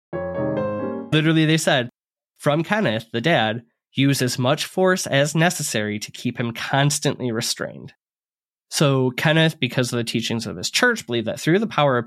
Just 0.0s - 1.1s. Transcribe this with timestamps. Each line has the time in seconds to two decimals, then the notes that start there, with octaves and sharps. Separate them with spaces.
0.13 F2 C#5
0.34 C3 D#3 G#3 D#4 C#5
0.57 G#2 C5
0.79 G3 A#3 C#4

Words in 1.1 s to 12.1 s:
literally they said, from Kenneth, the dad, use as much force as necessary to keep him constantly restrained. So Kenneth, because of the teachings of his church, believed that through the power of